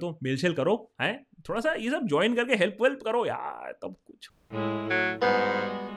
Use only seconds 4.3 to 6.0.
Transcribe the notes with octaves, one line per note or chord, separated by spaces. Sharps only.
A2 G#3 E4
F#3 A3
G#2 G3 G#3 B3 F#4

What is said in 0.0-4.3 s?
दो मेल शेल करो, हैं थोड़ा सा ये सब ज्वाइन करके हेल्प वेल्प करो, यार तब कुछ